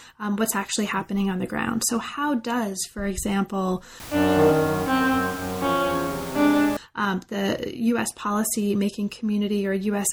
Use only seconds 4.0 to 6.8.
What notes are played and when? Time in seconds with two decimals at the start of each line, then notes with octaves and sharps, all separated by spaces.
4.12 F#2 D4
4.36 D#3
4.62 F#2
4.87 F#2 C4
5.11 F#2
5.36 F#2
5.61 F3 C#4
5.85 E2
6.11 C3
6.35 G#3 D4